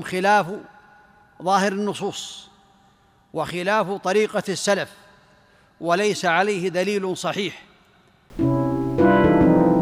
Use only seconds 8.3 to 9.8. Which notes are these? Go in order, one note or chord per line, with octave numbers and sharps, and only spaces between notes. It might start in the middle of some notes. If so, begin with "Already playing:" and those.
C3 C#4 E4
G3 D4 E4 F4 B4
E3 D#4 A4
E3 F3 C4 D#4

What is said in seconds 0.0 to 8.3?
خلاف ظاهر النصوص وخلاف طريقة السلف وليس عليه دليل صحيح